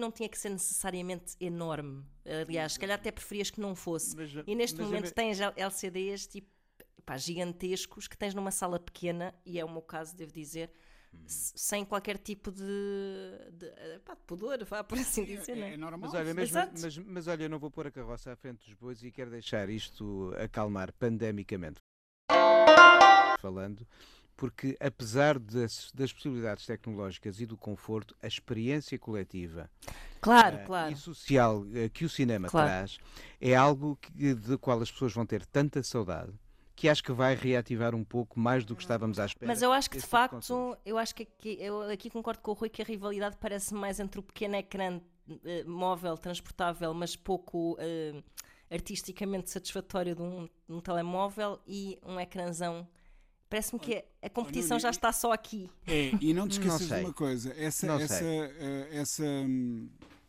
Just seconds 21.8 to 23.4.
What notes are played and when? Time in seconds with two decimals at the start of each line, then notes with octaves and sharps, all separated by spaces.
22.30 F3 A3 D4
22.67 D#4
22.77 F4
23.01 G4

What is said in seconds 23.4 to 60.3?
falando, porque apesar das, das possibilidades tecnológicas e do conforto, a experiência coletiva claro, uh, claro. e social uh, que o cinema claro. traz é algo que, de qual as pessoas vão ter tanta saudade que acho que vai reativar um pouco mais do que estávamos à espera. Mas eu acho que de tipo facto, eu acho que aqui, eu aqui concordo com o Rui que a rivalidade parece mais entre o pequeno ecrã uh, móvel, transportável, mas pouco uh, artisticamente satisfatório de um, de um, telemóvel e um ecrãzão. Parece-me que a competição já está só aqui. É, e não te esqueças de uma coisa, essa, essa, uh, essa hum,